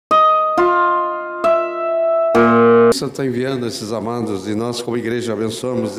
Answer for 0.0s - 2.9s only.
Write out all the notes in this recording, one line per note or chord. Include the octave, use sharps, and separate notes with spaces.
D#5
F4
E5
A#2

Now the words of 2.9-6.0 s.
Santo está enviando esses amados e nós, como igreja, abençoamos